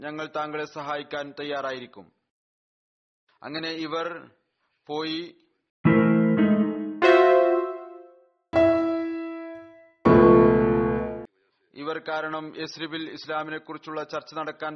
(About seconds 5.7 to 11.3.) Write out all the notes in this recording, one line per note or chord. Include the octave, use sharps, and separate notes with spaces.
E3 A3 E4 A4 A#4 C5
G#3 A3 D#4
F4 F#4 C5 E5
E4 E5
C#2 B2 F3 A3 B4 C#6